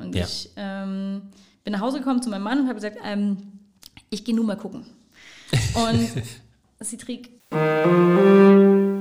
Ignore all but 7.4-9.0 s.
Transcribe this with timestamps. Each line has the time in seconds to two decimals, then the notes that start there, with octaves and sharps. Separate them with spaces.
7.53 D#3
7.84 F3
8.16 G3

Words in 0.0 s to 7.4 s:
Und ja. ich ähm, bin nach Hause gekommen zu meinem Mann und habe gesagt, ähm, ich gehe nur mal gucken. Und Citrik,